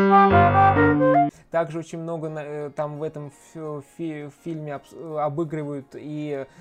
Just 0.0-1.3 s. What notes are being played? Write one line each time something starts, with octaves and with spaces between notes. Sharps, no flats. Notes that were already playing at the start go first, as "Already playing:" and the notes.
Already playing: G3
G4
G1 F4
G4
D3 A#4
C5
F5